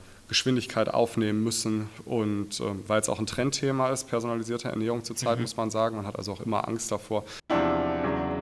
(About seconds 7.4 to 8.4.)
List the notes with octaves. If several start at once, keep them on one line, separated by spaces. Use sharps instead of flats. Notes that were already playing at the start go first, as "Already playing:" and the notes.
E2 C3 F3 D4 E4
E2 C#3 F#3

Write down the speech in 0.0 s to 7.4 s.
Geschwindigkeit aufnehmen müssen. Und ähm, weil es auch ein Trendthema ist, personalisierte Ernährung zurzeit, mhm. muss man sagen. Man hat also auch immer Angst davor,